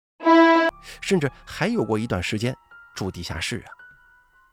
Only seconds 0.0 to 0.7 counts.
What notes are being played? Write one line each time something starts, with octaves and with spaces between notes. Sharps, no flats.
E4